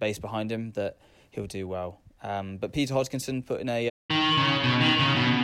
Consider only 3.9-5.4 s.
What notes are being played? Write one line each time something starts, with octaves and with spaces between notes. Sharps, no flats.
D#3
C#3
B2
D#3
C#3
B2